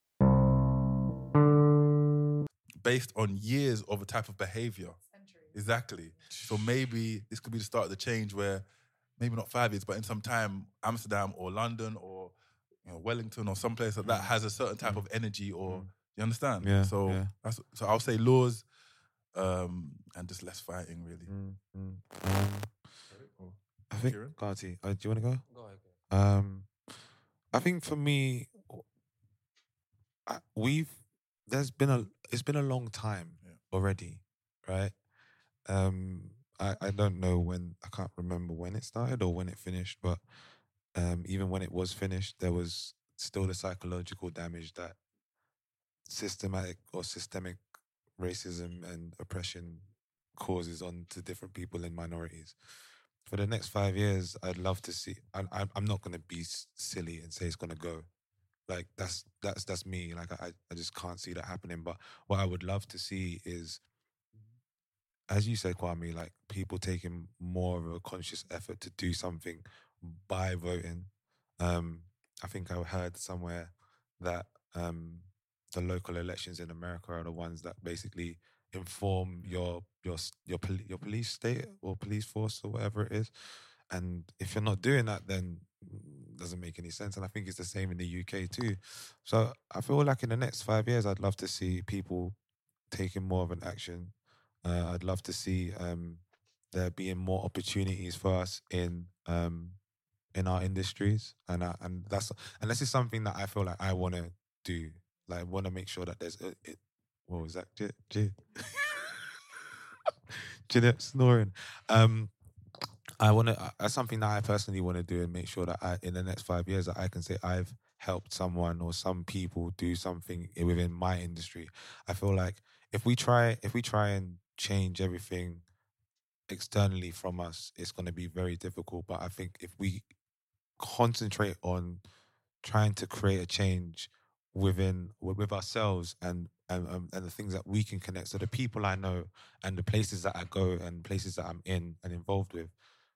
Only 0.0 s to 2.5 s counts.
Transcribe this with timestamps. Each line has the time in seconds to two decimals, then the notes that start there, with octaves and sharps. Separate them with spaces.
0.21 C2
1.35 D3